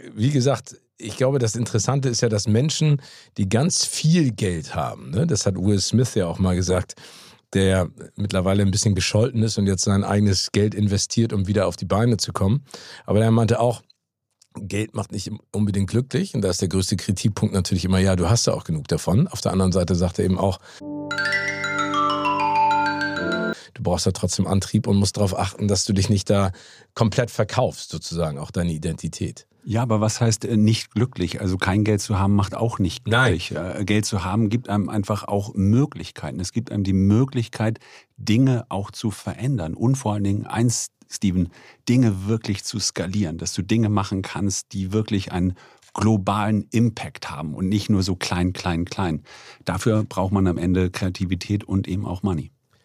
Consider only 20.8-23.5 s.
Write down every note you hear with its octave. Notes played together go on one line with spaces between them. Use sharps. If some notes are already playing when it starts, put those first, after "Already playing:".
Already playing: G2 D3 G3 D4
F6
G6
A6
B6
C7
F6
E6
D6
C6
B5
A5
A5
F6
G6
G6
F2 E3 A3 E4 F6
F6